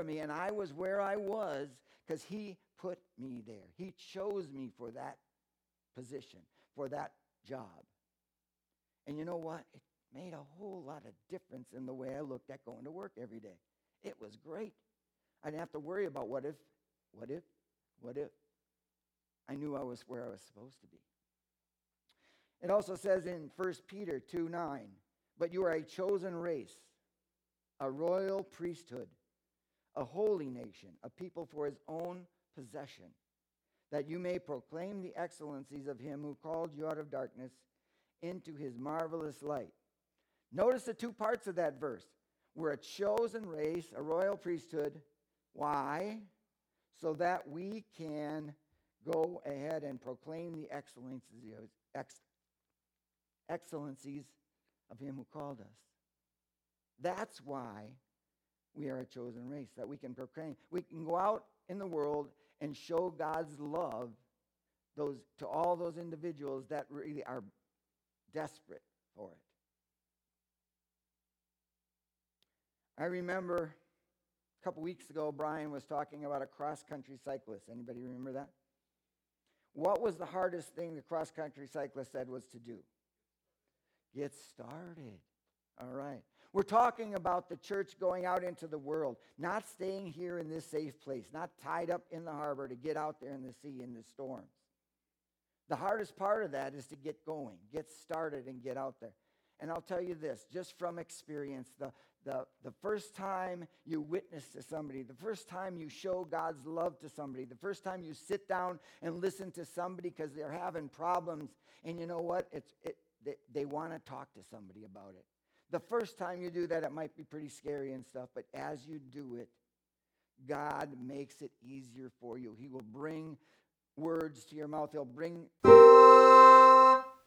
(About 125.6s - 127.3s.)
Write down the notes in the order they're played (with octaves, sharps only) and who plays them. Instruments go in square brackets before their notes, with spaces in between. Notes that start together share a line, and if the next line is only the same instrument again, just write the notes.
[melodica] C4 C5 E6 [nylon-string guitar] G4 A#4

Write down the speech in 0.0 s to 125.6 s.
of me. And I was where I was because He put me there. He chose me for that position, for that job. And you know what? It made a whole lot of difference in the way I looked at going to work every day. It was great. I didn't have to worry about what if, what if, what if. I knew I was where I was supposed to be. It also says in 1 Peter 2 9, but you are a chosen race, a royal priesthood, a holy nation, a people for his own possession, that you may proclaim the excellencies of him who called you out of darkness into his marvelous light. Notice the two parts of that verse. We're a chosen race, a royal priesthood. Why? So that we can go ahead and proclaim the excellencies, excellencies of him who called us. That's why we are a chosen race, that we can proclaim. We can go out in the world and show God's love those, to all those individuals that really are desperate for it. I remember a couple weeks ago, Brian was talking about a cross country cyclist. Anybody remember that? What was the hardest thing the cross country cyclist said was to do? Get started. All right. We're talking about the church going out into the world, not staying here in this safe place, not tied up in the harbor to get out there in the sea in the storms. The hardest part of that is to get going, get started, and get out there. And I'll tell you this, just from experience, the, the, the first time you witness to somebody, the first time you show God's love to somebody, the first time you sit down and listen to somebody because they're having problems, and you know what? It's, it, they, they want to talk to somebody about it. The first time you do that, it might be pretty scary and stuff, but as you do it, God makes it easier for you. He will bring words to your mouth, He'll bring